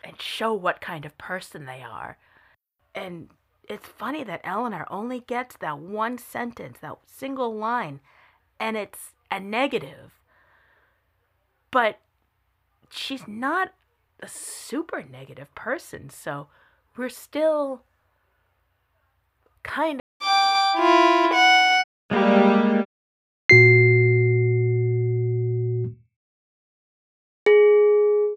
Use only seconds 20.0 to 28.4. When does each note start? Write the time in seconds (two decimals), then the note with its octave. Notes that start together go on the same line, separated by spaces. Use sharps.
20.23 G5 D6
20.76 E4 F4
21.34 F#5
22.11 G3 G#3 A#3
23.49 A#2 F#4 C7
27.46 G#4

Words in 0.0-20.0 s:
and show what kind of person they are. And it's funny that Elinor only gets that one sentence, that single line, and it's a negative. But she's not a super negative person, so we're still kind